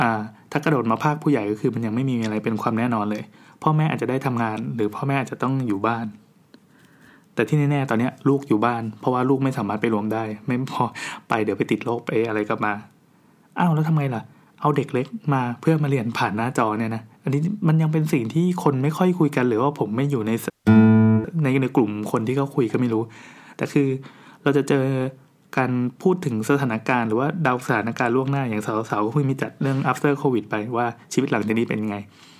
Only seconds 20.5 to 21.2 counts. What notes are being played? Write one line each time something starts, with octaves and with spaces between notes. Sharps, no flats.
A2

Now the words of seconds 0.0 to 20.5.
ถ้ากระโดดมาภาคผู้ใหญ่ก็คือมันยังไม่มีอะไรเป็นความแน่นอนเลยพ่อแม่อาจจะได้ทำงาน หรือพ่อแม่อาจจะต้องอยู่บ้านแต่ที่แน่ๆตอนนี้ลูกอยู่บ้าน เพราะว่าลูกไม่สามารถไปรวมได้ ไม่พอไปเดี๋ยวไปติดโรคไปอะไรกลับมาอ้าวแล้วทำไมล่ะเอาเด็กเล็กมาเพื่อมาเรียนผ่านหน้าจอเนี่ยนะอันนี้มันยังเป็นสิ่งที่คนไม่ค่อยคุยกันหรือว่าผมไม่อยู่ใน